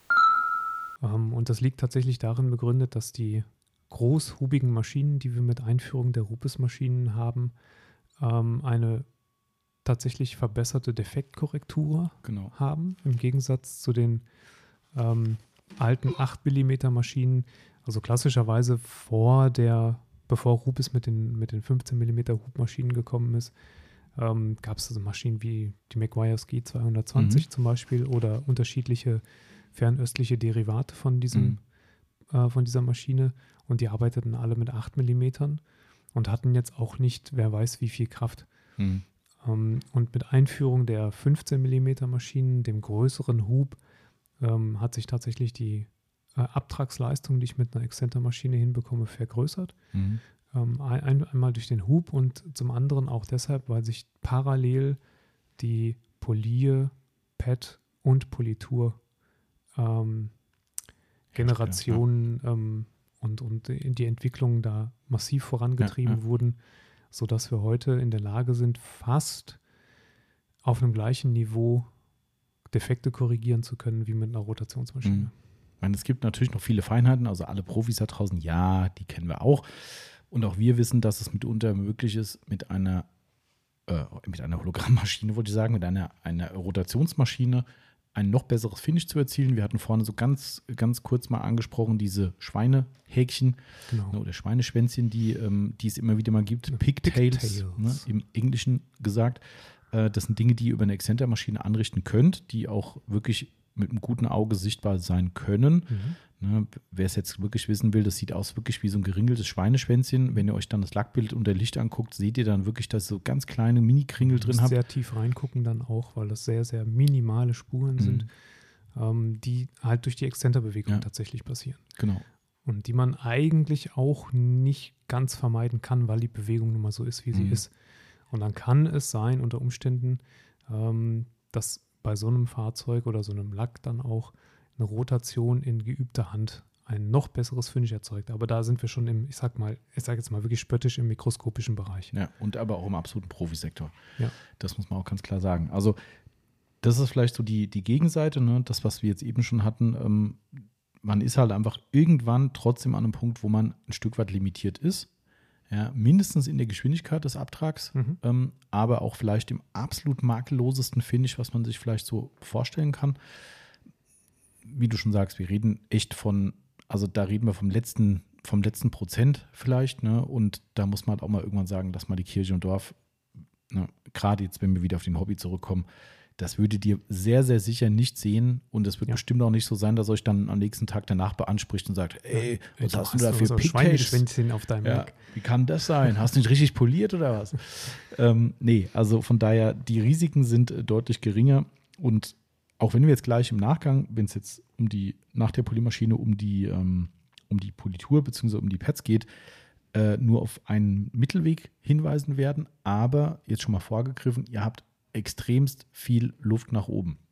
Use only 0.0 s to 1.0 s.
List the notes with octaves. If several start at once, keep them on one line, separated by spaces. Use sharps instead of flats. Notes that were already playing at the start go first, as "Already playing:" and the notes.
F6
E6